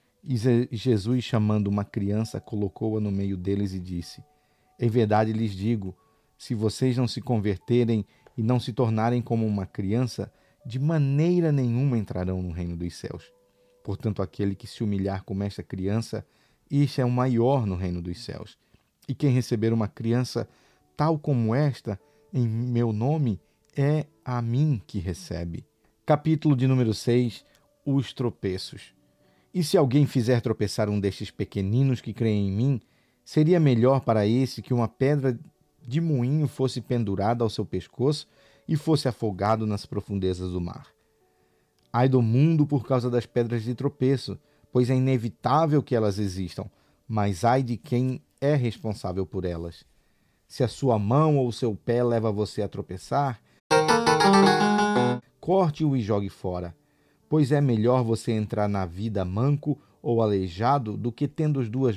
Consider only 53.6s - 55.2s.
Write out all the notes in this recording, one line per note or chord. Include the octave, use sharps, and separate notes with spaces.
D#3 A#4 C5
A#3 A4 B4
D#3 A4 B4
G#4 A#4
G3
G4 A4
D#3 F#4 G#4
G#3
G#3
B2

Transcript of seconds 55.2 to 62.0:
corte-o e jogue fora, pois é melhor você entrar na vida manco ou aleijado do que tendo as duas